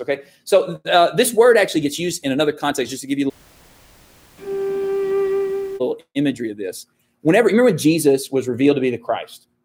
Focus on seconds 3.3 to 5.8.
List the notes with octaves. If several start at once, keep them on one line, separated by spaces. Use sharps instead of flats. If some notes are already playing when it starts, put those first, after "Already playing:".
G4